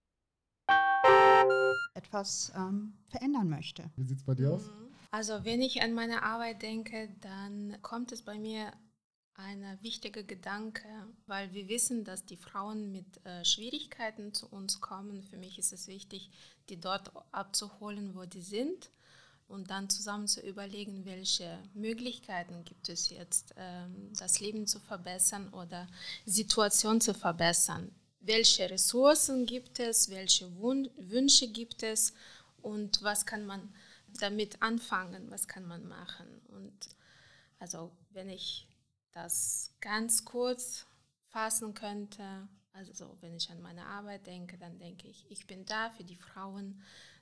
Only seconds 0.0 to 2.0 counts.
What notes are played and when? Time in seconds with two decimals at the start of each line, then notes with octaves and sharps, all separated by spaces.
0.69 G5 C#6 G6
1.04 G4 A4 C5 G5 A#5
1.50 F6